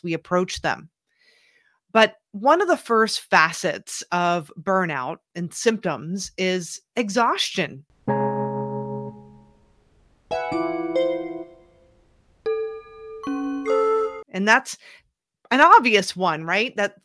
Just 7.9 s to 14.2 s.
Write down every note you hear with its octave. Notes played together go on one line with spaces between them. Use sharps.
C3 G#3 G#4 C#5 G#5 A#5
B4 E5 F#5 G#5
E4 F4 D6
C5
A4
C#4 C#6
A4 C5 D#6 C7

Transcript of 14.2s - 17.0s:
And that's an obvious one, right? That